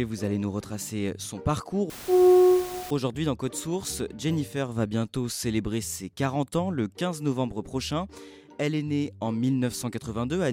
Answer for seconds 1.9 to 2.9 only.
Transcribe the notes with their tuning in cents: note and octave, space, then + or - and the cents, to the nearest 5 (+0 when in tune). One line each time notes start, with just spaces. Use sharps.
F#4 -30